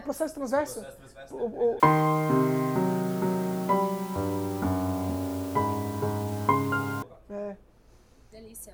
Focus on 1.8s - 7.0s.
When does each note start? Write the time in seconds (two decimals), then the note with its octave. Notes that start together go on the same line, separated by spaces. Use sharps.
1.83 D#3 C6
2.29 C3
2.76 F#3
3.22 F#3
3.69 G3 B5
4.15 G2
4.62 F#2
5.09 F#2
5.55 G#2 B5
6.02 G#2
6.48 C#3 C6
6.72 F6